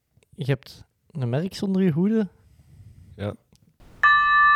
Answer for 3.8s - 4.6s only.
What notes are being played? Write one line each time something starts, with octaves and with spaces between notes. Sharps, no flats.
D6 A6